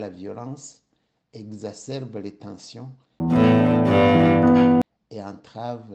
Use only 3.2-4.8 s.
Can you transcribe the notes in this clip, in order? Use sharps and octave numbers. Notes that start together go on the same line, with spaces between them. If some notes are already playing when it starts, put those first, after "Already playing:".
Already playing: E2
A2 B3
D4
G2 B3
E3
B3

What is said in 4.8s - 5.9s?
et entravent